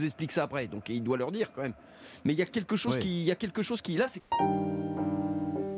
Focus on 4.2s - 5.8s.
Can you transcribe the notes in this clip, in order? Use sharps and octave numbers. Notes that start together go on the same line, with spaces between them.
A#5
G2 D#3 G3 G5
G2 D#3 G3
G3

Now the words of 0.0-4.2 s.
explique ça après. Donc il doit leur dire quand même. Mais il y a quelque chose qui il y a quelque chose qui là c'est